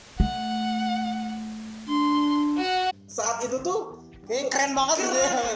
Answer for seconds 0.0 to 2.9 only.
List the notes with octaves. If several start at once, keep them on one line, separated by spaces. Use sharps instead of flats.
A3 F#5
D4 C6
F#4 F#5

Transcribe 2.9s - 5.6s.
saat itu tuh kayaknya keren banget gitu ya